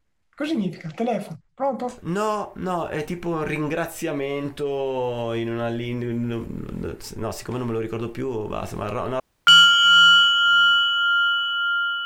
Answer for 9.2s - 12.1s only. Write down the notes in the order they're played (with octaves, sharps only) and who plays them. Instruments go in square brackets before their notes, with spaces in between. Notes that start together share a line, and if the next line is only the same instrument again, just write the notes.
[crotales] F6 F#7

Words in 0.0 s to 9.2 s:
Cosa significa? Telefono. Pronto? No, no, è tipo un ringraziamento in una linea. No, siccome non me lo ricordo più, basta, ma una